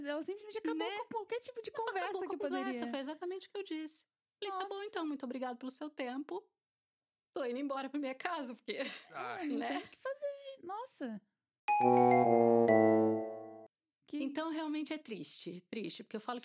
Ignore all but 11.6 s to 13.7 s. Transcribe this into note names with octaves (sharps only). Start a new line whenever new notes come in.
G#5
B2 G5
F#5
F5
A#2
A2 E5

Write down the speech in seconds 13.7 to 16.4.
Que... Então, realmente é triste, triste, porque eu falo Sim.